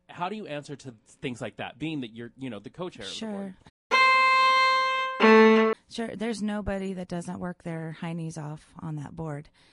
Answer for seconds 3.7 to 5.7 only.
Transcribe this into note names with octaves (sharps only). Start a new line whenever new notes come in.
C5
A3